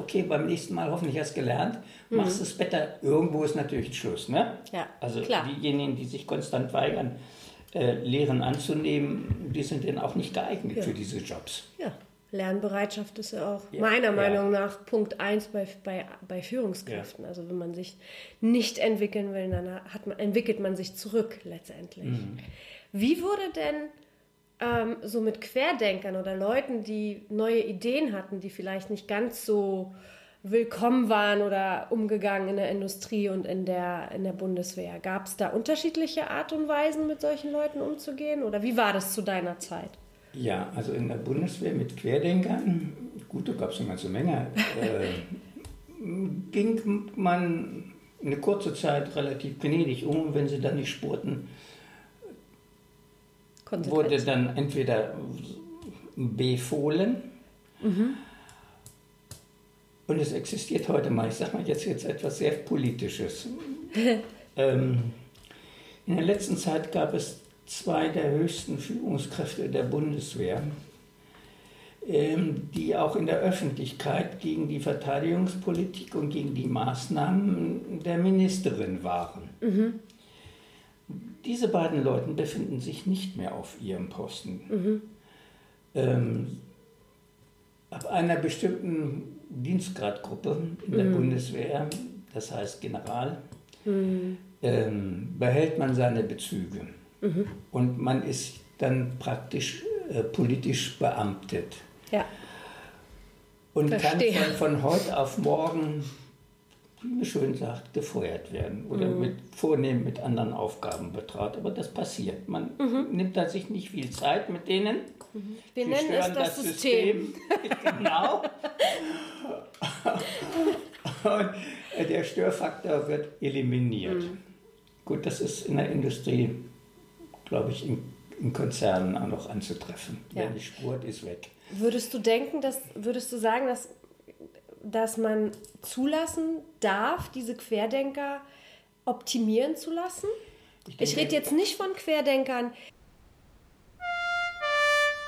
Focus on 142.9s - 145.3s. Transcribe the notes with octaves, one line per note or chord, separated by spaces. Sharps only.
F5
D5